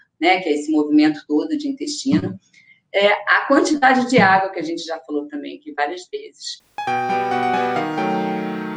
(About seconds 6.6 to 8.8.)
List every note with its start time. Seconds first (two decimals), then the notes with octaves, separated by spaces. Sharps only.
6.78 G#5
6.87 B2 G5
7.09 G3 B3 G5
7.31 B2 F#5
7.43 F#5
7.53 G3 B3 G#5
7.76 D#3 F5
7.98 F#3 A3 G5